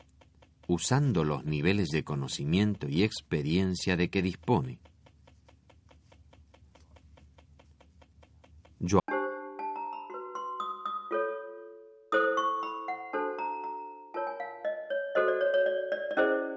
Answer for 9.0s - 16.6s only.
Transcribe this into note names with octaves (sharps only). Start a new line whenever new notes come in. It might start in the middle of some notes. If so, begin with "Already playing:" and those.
D4 G4 C5 A5
A5
A#5
B5
F#4 B4 C6
C6
D#6
D#6
F4 A4 C#5
E4 A4 C5 D#6
C#6
B5
F#5
D4 F#4 A4 C5 A5
A#5
A#5
F4 A#4 C#5 A5
G#5
F5
D#5
C#5
F#4 A4 C5 D#5
D5
C#5
C#5
D5
D5
D5
C#4 E4 G#4 C5 D#5